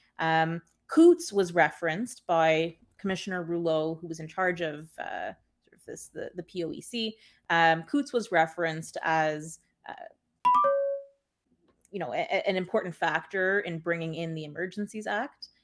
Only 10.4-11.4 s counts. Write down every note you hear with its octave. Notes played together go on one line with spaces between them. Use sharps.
B5
D6
C#5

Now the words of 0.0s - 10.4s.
Um, Coutts was referenced by Commissioner Rouleau, who was in charge of uh, sort of this the the POEC. Um, Coutts was referenced as uh,